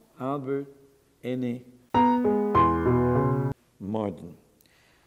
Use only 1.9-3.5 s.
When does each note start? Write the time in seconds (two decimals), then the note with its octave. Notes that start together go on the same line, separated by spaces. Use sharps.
1.94 B3 A#5
2.24 G#3
2.55 E2 C6
2.86 B2
3.15 C#3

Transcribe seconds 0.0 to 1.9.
Albert N.